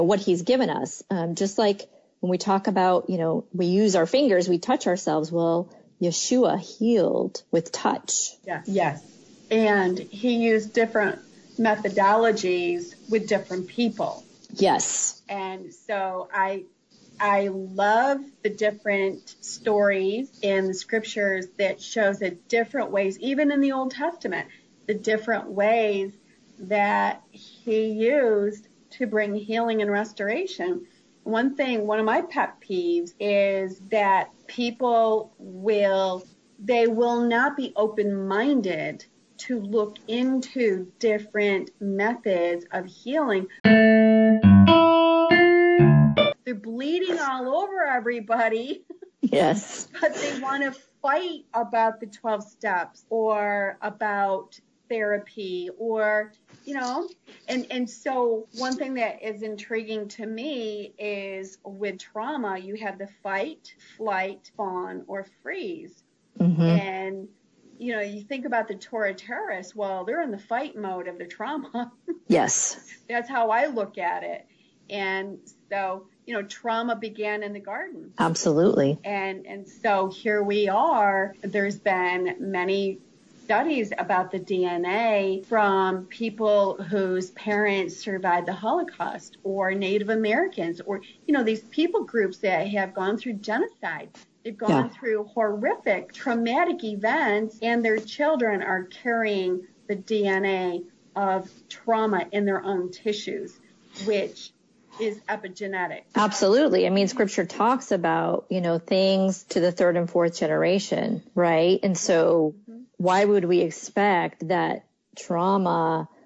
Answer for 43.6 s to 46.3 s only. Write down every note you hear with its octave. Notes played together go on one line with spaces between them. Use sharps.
A3
G2
E4
F4
D2
D5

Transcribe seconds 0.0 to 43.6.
what he's given us. Um, just like when we talk about, you know, we use our fingers, we touch ourselves. Well, Yeshua healed with touch. Yes. Yes. And he used different methodologies with different people. Yes. And so I I love the different stories in the scriptures that shows the different ways, even in the Old Testament, the different ways that he used to bring healing and restoration. One thing, one of my pet peeves is that people will, they will not be open minded to look into different methods of healing.